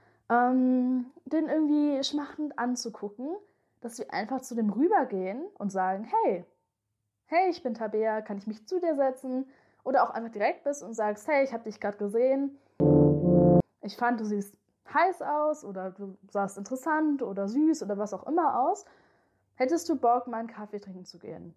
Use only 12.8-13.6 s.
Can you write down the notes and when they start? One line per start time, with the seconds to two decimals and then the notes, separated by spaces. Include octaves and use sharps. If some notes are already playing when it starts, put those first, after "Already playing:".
Already playing: E2 D3 F3
13.20 E2 D3 F3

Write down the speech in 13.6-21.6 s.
ich fand, du siehst heiß aus oder du sahst interessant oder süß oder was auch immer aus Hättest du Bock, mal einen Kaffee trinken zu gehen?